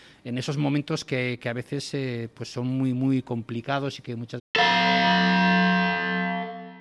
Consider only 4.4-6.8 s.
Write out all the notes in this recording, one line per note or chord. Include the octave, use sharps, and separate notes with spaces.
A4 F5